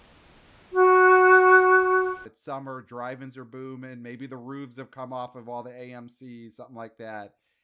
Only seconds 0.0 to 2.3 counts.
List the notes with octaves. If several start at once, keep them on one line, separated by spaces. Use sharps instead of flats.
F#4